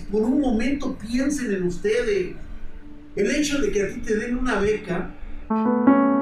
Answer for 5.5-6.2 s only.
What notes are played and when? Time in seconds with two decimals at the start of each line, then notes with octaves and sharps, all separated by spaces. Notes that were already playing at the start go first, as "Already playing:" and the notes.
Already playing: A3
5.65 B3
5.87 C#4